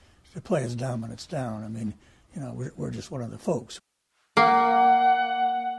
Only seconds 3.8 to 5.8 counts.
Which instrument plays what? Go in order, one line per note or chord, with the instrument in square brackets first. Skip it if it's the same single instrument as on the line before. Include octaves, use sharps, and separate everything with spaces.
[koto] A#3 [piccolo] F#5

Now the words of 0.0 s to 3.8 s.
to play its dominance down. I mean, you know, we're, we're just one of the folks.